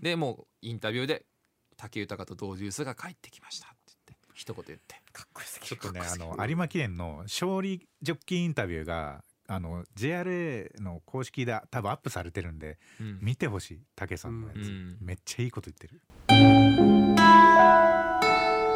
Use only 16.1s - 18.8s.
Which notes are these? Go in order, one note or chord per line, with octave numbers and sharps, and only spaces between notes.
C2 A2 C#4 G5
G#3 F4
E4
E5 F#5
A4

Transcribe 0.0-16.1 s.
でもうインタビューで武豊とドーデュースが帰ってきましたって言って一言言って。ちょっとねあの有馬記念の勝利ジョッキーインタビューがあの JRA の公式で多分アップされてるんで、うん。見てほしい武さんのやつ、うん。めっちゃいいこと言ってる。